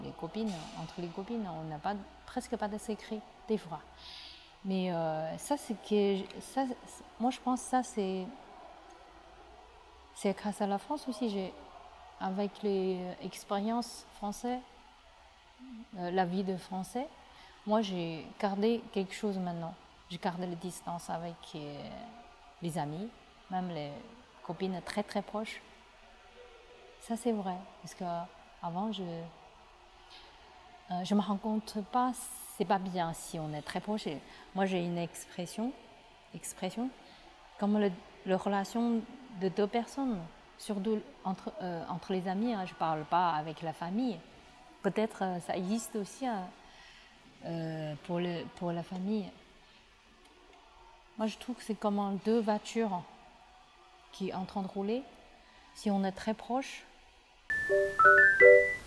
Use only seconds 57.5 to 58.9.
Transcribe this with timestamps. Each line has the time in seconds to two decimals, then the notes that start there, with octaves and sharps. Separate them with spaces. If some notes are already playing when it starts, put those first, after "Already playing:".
Already playing: A6
57.69 G4 D5
57.99 E6
58.04 G4 D5 F#6
58.18 A6
58.23 G6
58.40 G4 B4 D5 B6